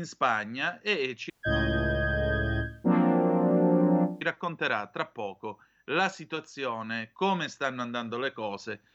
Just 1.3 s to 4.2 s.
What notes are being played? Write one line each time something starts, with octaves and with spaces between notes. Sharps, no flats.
C#2 A2 D#5 G6 G#6
F3 F#3 A#3 C4 D4